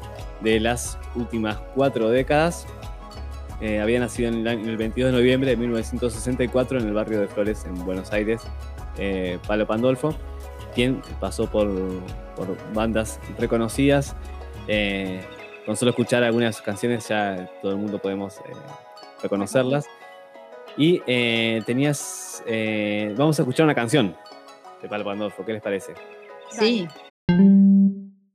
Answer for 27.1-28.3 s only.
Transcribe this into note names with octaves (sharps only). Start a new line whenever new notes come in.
F3
G3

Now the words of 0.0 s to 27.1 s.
de las últimas cuatro décadas. Eh, había nacido en el, 22 de noviembre de 1964 en el barrio de Flores, en Buenos Aires, eh, Palo Pandolfo, quien pasó por, bandas reconocidas. Eh, con solo escuchar algunas canciones ya todo el mundo podemos reconocerlas. Y eh, tenías. Eh, vamos a escuchar una canción de Palo Pandolfo, ¿qué les parece? Sí,